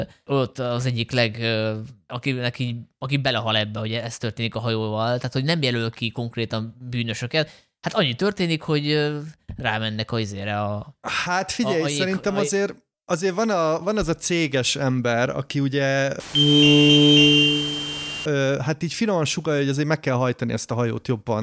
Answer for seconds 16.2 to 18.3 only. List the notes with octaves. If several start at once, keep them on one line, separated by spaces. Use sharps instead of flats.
D3 G7
F7
G7
F7